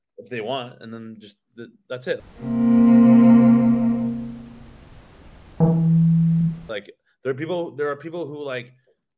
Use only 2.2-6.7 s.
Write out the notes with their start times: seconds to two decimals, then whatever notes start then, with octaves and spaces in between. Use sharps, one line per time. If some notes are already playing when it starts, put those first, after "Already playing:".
2.40 C3 A#3
5.60 E3